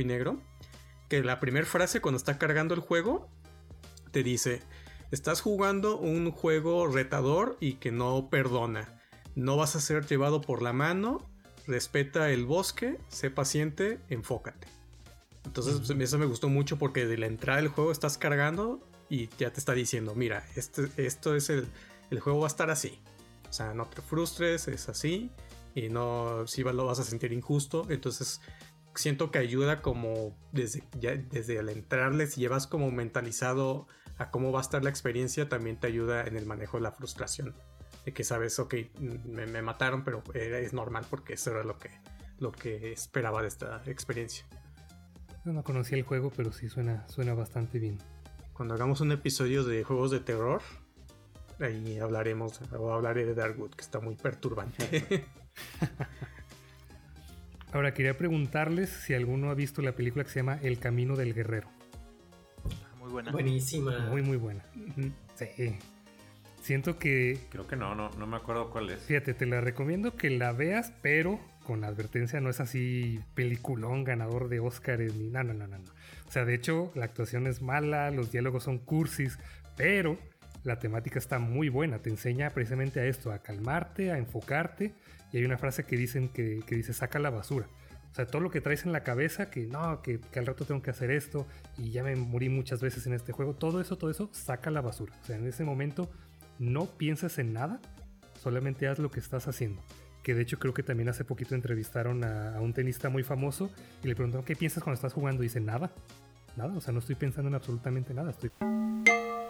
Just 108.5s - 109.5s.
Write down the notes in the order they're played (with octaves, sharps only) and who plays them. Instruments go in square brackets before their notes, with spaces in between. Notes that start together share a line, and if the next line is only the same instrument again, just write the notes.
[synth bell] A3
[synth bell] A#4 F5 D6 [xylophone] C7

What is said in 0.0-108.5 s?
negro. Que la primera frase cuando está cargando el juego te dice, estás jugando un juego retador y que no perdona. No vas a ser llevado por la mano, respeta el bosque, sé paciente, enfócate. Entonces eso me gustó mucho porque de la entrada del juego estás cargando y ya te está diciendo, mira, este, esto es el, el juego va a estar así. O sea, no te frustres, es así. Y no, si lo vas a sentir injusto. Entonces, siento que ayuda como desde, ya, desde al entrarle, si llevas como mentalizado a cómo va a estar la experiencia, también te ayuda en el manejo de la frustración. De que sabes, ok, me, me mataron, pero es normal porque eso era lo que, lo que esperaba de esta experiencia. No conocía el juego, pero sí suena, suena bastante bien cuando hagamos un episodio de juegos de terror, ahí hablaremos, o hablaré de Darkwood, que está muy perturbante. Ahora quería preguntarles si alguno ha visto la película que se llama El Camino del Guerrero. Muy buena. Buenísima. Muy, muy buena. Sí. Siento que. Creo que no, no, no me acuerdo cuál es. Fíjate, te la recomiendo que la veas, pero con la advertencia no es así peliculón ganador de Oscars ni no, no, no, no. O sea, de hecho, la actuación es mala, los diálogos son cursis, pero la temática está muy buena, te enseña precisamente a esto, a calmarte, a enfocarte, y hay una frase que dicen que, dice saca la basura. O sea, todo lo que traes en la cabeza, que no, que, que, al rato tengo que hacer esto, y ya me morí muchas veces en este juego, todo eso, todo eso, saca la basura. O sea, en ese momento no pienses en nada, solamente haz lo que estás haciendo. Que de hecho creo que también hace poquito entrevistaron a, a un tenista muy famoso y le preguntaron, ¿qué piensas cuando estás jugando? Y dice, nada, nada, o sea, no estoy pensando en absolutamente nada, estoy